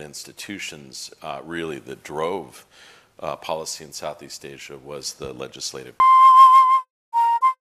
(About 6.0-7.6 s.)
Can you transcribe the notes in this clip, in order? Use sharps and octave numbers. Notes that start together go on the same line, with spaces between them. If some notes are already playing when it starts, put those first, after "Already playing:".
Already playing: C6
A#5
C6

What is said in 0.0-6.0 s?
institutions really that drove policy in Southeast Asia was the legislative